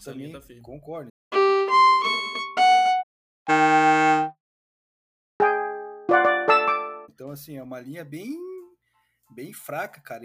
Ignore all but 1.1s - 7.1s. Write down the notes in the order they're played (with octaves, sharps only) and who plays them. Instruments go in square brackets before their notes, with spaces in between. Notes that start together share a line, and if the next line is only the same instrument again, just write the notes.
[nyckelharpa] G4
C6
C#6
F#5
[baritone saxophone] D#3 [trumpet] G5
[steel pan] G#4 G5
F4 D5 F#5
D5
A4 D5 A5 E6
D6